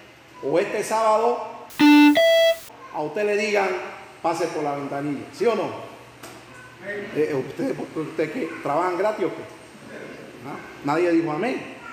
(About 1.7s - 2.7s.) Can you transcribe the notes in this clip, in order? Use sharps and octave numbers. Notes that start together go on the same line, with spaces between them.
D4
E5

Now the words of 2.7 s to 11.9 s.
a usted le digan pase por la ventanilla, ¿sí o no? Eh, ¿Usted, usted que trabajan gratis o qué? ¿Ah? Nadie dijo amén.